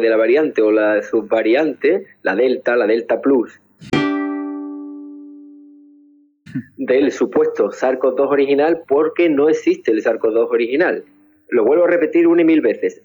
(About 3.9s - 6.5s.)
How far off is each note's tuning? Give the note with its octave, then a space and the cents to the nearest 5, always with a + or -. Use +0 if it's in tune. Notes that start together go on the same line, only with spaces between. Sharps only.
D4 -20 G4 -5 E5 -15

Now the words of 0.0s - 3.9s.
de la variante o la subvariante, la delta, la delta plus,